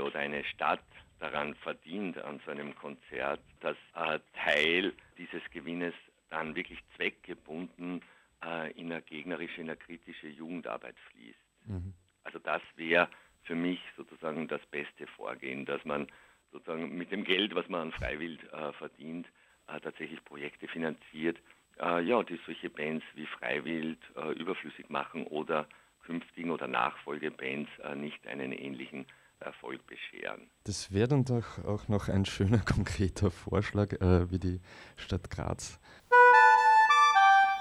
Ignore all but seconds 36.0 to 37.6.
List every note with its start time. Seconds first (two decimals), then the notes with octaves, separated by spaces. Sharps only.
36.12 B4
36.33 A5
36.57 A5
36.90 D6
37.15 G5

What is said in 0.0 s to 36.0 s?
oder eine Stadt daran verdient an so einem Konzert, dass äh, Teil dieses Gewinnes dann wirklich zweckgebunden äh, in eine gegnerische, in eine kritische Jugendarbeit fließt. Mhm. Also das wäre für mich sozusagen das beste Vorgehen, dass man sozusagen mit dem Geld, was man an Freiwild äh, verdient, äh, tatsächlich Projekte finanziert, äh, ja, die solche Bands wie Freiwild äh, überflüssig machen oder künftigen oder Nachfolgebands äh, nicht einen ähnlichen Erfolg bescheren. Das wäre dann doch auch noch ein schöner konkreter Vorschlag, äh, wie die Stadt Graz